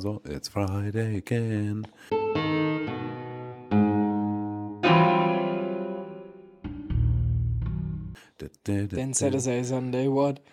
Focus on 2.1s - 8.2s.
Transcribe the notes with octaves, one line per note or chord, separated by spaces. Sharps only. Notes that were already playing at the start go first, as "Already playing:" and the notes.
A4
D#3
B2
G#2
E3 F#3 G3 C4 D#4 F4
D4 D#4
A#1 D#2
F#2 D#3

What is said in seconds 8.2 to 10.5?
Da, da, da, Then da. Saturday, Sunday, what?